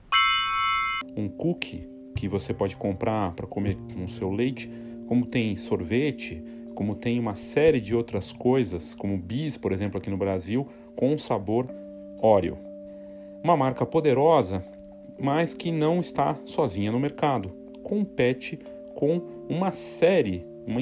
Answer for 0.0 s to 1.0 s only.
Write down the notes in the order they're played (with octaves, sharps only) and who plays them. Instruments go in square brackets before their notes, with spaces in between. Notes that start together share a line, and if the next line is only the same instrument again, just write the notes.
[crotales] C#6 E6 G6 C7 C#7 F#7